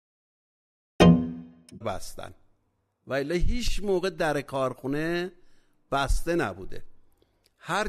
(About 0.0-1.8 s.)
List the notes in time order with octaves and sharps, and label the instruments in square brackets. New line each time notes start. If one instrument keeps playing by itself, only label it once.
[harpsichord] A#1 E2 D#3 A#3 D#4 C5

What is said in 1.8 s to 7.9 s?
بستن. و هیچ موقع در کارخونه بسته نبوده. هر